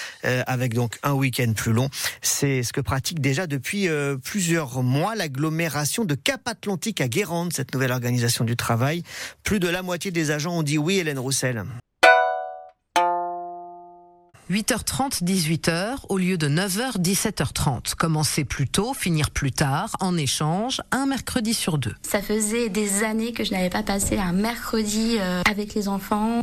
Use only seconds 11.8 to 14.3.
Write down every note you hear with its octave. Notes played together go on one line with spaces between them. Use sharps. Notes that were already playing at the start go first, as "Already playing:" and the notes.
B4 D5 E5 F#5
F3